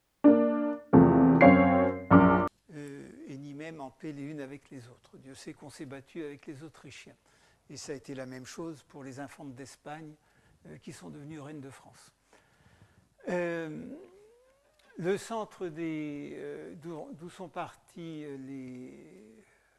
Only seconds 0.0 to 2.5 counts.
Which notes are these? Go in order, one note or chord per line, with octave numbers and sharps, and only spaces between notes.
A#3 D4
E2 C3 F3 A3
F#2 C4 C#5 F5 C7
A#1 F#2 D6 F6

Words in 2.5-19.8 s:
et ni même en paix les unes avec les autres. Dieu sait qu'on s'est battu avec les Autrichiens. Et ça a été la même chose pour les infantes d'Espagne qui sont devenues reines de France. Le centre euh, d'où sont partis euh, les,